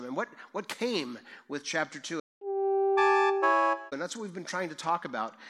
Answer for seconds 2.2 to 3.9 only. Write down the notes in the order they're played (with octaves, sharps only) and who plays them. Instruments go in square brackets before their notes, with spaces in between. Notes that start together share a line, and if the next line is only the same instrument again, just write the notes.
[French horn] G4
[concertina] G#5 A5 D6
E4 C#5 G#5